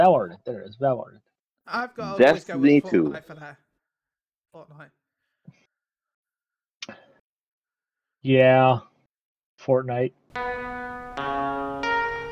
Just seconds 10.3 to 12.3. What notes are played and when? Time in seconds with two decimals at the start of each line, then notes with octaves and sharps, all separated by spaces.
10.36 B3
11.17 C#3
11.83 A#4